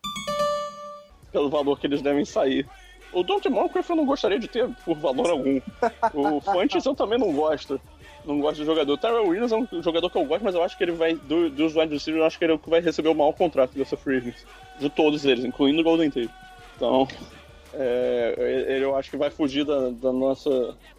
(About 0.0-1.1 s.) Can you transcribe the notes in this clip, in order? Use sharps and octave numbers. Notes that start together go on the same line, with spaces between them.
D6
C#6
D5
D5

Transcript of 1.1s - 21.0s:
pelo valor que eles devem sair. O Dante Moncrief eu não gostaria de ter por valor algum. O Funches eu também não gosto. Não gosto do jogador. O Tyrell Williams é um jogador que eu gosto, mas eu acho que ele vai, do, dos wide receivers, eu acho que ele é o que vai receber o maior contrato dessa free. De todos eles, incluindo o Golden Tate. Então, é, ele eu acho que vai fugir da, da nossa